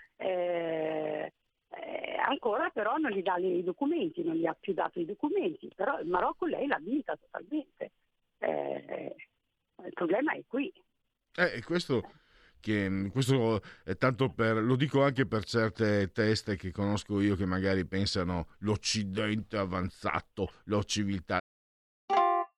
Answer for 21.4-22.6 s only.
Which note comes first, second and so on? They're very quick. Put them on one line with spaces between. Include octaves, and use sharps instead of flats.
G4 G#4 F4